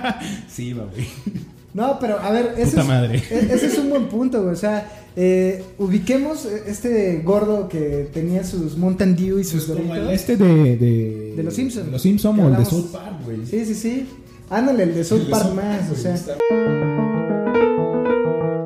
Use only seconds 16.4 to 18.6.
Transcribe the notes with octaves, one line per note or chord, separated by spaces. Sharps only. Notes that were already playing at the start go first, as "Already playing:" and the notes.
Already playing: A#4
A3
D3
D3
A3
E3
G#3
B3 B4
A#4
B3 A4
E3
B3
B4
B3 A#4
E3
E3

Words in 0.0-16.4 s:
sí iba, güey. No, pero a ver, ese, Puta es, madre. e- ese es un buen punto, güey. O sea, eh, ubiquemos este gordo que tenía sus Mountain Dew y sus Pues como el Doritos. este de... De, De los Simpsons. de los Simpsons o el de South Park, güey. Sí, sí, sí. Ándale, el de South Park South más, Park, o sea.